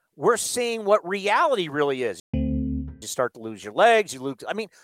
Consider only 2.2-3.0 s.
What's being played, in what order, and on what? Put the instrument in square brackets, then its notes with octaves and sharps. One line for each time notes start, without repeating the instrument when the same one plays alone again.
[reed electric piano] D2 [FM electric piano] A3 C4